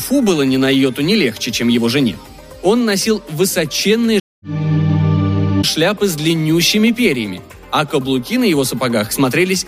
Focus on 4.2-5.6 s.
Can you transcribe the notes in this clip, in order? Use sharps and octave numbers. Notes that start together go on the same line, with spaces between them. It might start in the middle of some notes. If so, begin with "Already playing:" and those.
G2 D#3 G3 D4 D5
D4 D5